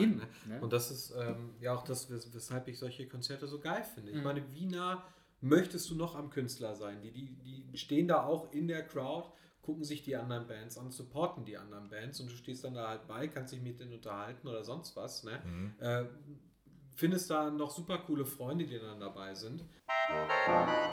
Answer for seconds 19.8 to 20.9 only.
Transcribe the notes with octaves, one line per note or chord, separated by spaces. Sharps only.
E5 G5 A#5 C6
D#2 D#4
A4 C5 C#5 G5 A#5 F6
F2 B2 F3 G#3 D4
D#4 B5 F#6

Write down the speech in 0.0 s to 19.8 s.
Eben, ne? ne? Und das ist ähm, ja auch das, wes weshalb ich solche Konzerte so geil finde. Mhm. Ich meine, wie nah möchtest du noch am Künstler sein? Die, die, die stehen da auch in der Crowd, gucken sich die anderen Bands an, supporten die anderen Bands und du stehst dann da halt bei, kannst dich mit denen unterhalten oder sonst was. Ne? Äh, findest da noch super coole Freunde, die dann dabei sind.